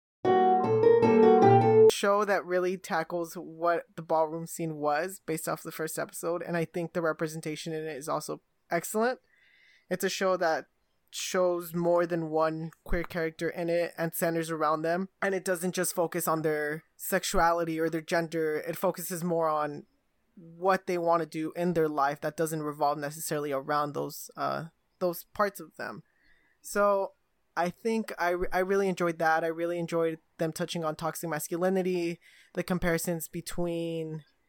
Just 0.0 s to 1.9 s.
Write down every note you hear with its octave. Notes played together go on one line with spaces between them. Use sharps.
G3 A#3 F#4
A#2 A4
A#4
G3 A#3 A4
F#4
A#2 G4
A4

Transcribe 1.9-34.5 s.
show that really tackles what the ballroom scene was based off the first episode, and I think the representation in it is also excellent. It's a show that shows more than one queer character in it and centers around them, and it doesn't just focus on their sexuality or their gender. It focuses more on what they want to do in their life that doesn't revolve necessarily around those uh those parts of them. So I think I, re- I really enjoyed that. I really enjoyed them touching on toxic masculinity, the comparisons between